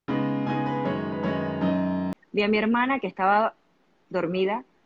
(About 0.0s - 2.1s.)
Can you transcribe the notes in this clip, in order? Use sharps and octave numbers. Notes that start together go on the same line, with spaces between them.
C#3 G#3 B3 D#4 B5
C#3 G#3 B3 D#4 G#5
B4
F#2 D#3 G#3 D#4 C#5
B4
F#2 D#3 G#3 D#4 C#5
F#2 F#3 D#4 D#5